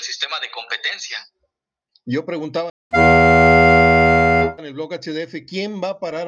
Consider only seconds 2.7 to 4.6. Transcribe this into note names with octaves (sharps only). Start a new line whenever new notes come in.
E2 F5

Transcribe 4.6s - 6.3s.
en el blog HDF, ¿quién va a parar